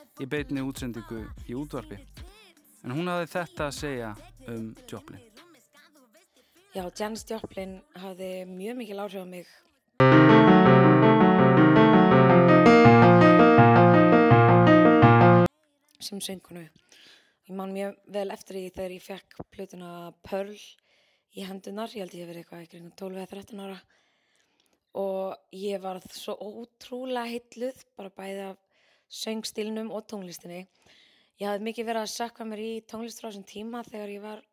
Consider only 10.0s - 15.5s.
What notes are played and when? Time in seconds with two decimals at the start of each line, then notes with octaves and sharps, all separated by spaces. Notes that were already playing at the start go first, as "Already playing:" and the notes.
Already playing: C3
10.12 D#3
10.29 A3
10.47 F#3
10.65 C3
10.84 D#3
11.02 A3
11.20 F#3
11.39 C3
11.57 D#3
11.76 A3
11.93 F#3
12.11 C3
12.29 F3
12.48 D#4
12.66 A#3
12.85 A#2
13.02 F3
13.21 D#4
13.39 A#3
13.58 A#2
13.76 F3
13.94 D#4
14.12 A#3
14.31 A#2
14.48 F3
14.67 D#4
14.85 A#3
15.02 A#2
15.21 F3